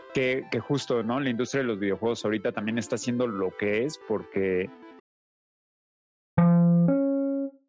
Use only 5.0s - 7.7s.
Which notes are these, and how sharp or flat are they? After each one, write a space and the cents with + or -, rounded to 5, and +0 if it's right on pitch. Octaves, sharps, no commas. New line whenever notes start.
F3 -30
C#4 -10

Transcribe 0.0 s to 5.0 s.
que, que justo, ¿no? La industria de los videojuegos ahorita también está haciendo lo que es porque